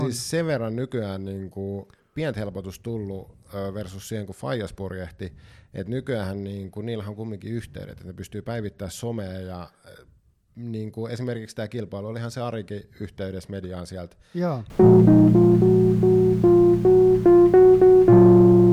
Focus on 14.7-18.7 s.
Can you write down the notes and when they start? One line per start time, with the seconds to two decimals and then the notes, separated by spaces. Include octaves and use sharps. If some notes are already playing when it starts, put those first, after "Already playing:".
14.79 A#2 F3 G#3 F#4
15.07 D#4
15.35 F4
15.62 F#4
16.03 F#4
16.44 F4
16.85 F#4
17.26 F4
17.54 F#4
17.82 F#4
18.08 A#2 F#3 F4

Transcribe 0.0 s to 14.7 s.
siis sen verran nykyään niinku pientä helpotus tullut versus siihen, kun Fajas purjehti, että nykyään niin kuin, niillä on kumminkin yhteydet, että ne pystyy päivittämään somea ja niin kuin esimerkiksi tämä kilpailu, olihan se Arikin yhteydessä mediaan sieltä Joo.